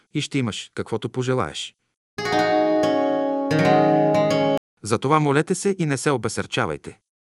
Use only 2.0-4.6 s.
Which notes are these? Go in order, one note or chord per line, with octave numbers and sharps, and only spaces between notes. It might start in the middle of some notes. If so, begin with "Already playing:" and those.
G#4
F#4
D#4
F#4
C#4
D#3
F#3
G#3
G#3
C#4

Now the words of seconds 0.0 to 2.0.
и ще имаш каквото пожелаеш.